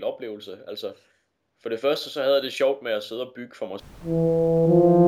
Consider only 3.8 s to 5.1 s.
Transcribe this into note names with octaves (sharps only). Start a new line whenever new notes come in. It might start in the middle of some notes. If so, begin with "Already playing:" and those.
E3
F3